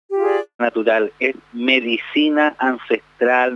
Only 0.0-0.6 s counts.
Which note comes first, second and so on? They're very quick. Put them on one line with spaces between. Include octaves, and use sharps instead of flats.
G4 F4 G#4 D5